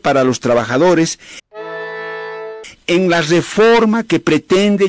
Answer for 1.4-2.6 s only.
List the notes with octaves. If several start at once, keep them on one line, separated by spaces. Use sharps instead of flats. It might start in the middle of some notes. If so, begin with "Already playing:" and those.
E3 A4 E5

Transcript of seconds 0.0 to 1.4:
para los trabajadores